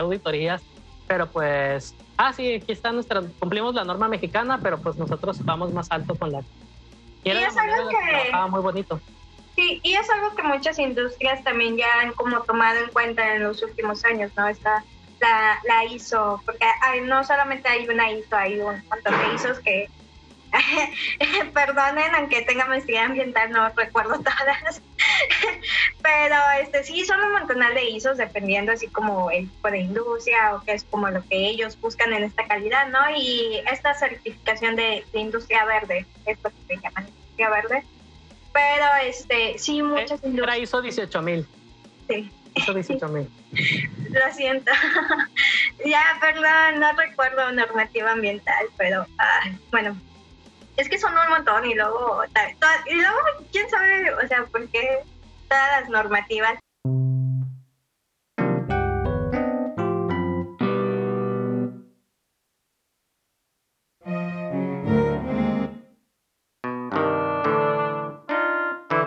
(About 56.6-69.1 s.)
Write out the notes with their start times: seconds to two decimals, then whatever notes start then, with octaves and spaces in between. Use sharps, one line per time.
56.85 C3
58.38 C3 D#3 F3 F#3 A#3 D4
58.69 C#2 G2 G4 F#5 G5
59.04 G1 E2 B4 C#5
59.32 B3 C4 D4 D#5
59.77 A2 F3 F4 G4
60.09 F#2 F3 C4 B5
60.61 B2 G3 B3
64.04 F3 D#5
64.51 C#3 F#3
64.85 D2 A2 D3 A#4
65.22 D#2 G#3 A#3 C4
66.64 B2
66.92 G2 C3 D#3 D4
67.44 A2 D3 E3
68.29 D4 D#4 F4
68.90 D3 E3 E4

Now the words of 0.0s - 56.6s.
auditorías, pero pues, ah, sí, aquí está nuestra, cumplimos la norma mexicana, pero pues nosotros vamos más alto con la. Y, era es algo que. muy bonito. Sí, y es algo que muchas industrias también ya han como tomado en cuenta en los últimos años, ¿no? Está la, la ISO, porque hay, no solamente hay una ISO, hay un montón de ISOs que, perdonen, aunque tenga maestría ambiental, no recuerdo todas, pero este sí son un montón de ISOs dependiendo así como el tipo de industria o qué es como lo que ellos buscan en esta calidad, ¿no? Y esta certificación de, de industria verde, es lo que se llama industria verde, pero este, sí, muchas industrias. hizo 18 mil. Sí. Eso 18 mil. Lo siento. ya, perdón, no recuerdo normativa ambiental, pero ah, bueno, es que son un montón y luego, y luego, quién sabe, o sea, por qué todas las normativas